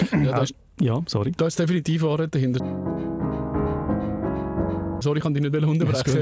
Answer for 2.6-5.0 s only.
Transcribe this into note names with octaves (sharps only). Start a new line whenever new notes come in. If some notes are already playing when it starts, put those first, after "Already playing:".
Already playing: F#2 C#3 F#3 C4 D#4
C2 C3 E3 G#3
C#2 C3 D#3 G#3
E1 D#2 C#3 G#3
A1 G#2 E3 C4
C#2 C#3 F#3 C#4 E4
F#1 F#2 E3 G#3 C#4